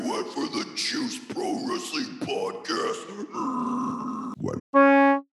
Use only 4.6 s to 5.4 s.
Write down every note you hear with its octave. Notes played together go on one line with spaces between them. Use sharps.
C#4